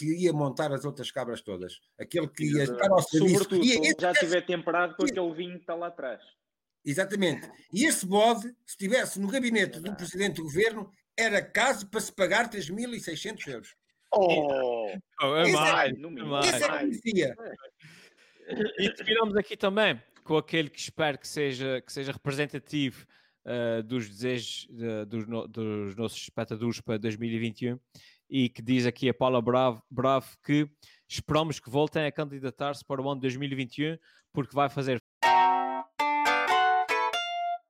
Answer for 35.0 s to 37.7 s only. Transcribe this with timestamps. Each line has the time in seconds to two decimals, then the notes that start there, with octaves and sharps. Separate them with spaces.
35.23 C4 F#4 E5 A#5
36.00 D4
36.25 B3 D4 F5 G5
36.47 F#4 A4 F#5 C6
36.89 E4 A4 B4 C#6
37.13 F5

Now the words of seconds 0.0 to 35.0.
ia montar as outras cabras todas. Aquele que ia estar ao serviço. Sobretudo, se já estiver temperado com aquele vinho que está lá atrás. Exatamente. E esse bode, se estivesse no gabinete do Presidente do Governo, era caso para se pagar 3.600 euros. Oh, oh é mais, é, mais. É e terminamos aqui também com aquele que espero que seja, que seja representativo uh, dos desejos uh, dos, no, dos, nossos espectadores para 2021 e que diz aqui a Paula Bravo, Bravo que esperamos que voltem a candidatar-se para o ano de 2021 porque vai fazer